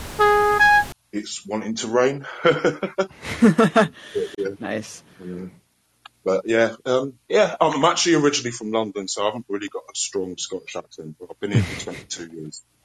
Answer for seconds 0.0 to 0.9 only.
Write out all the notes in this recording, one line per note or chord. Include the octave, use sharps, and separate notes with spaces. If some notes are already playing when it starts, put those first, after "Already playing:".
G#4
G#5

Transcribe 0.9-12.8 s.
it's wanting to rain. Nice. But yeah, um, yeah. I'm actually originally from London, so I haven't really got a strong Scottish accent. But I've been here for 22 years,